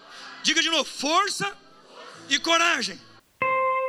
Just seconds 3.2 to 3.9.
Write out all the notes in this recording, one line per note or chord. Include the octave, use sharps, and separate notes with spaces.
C5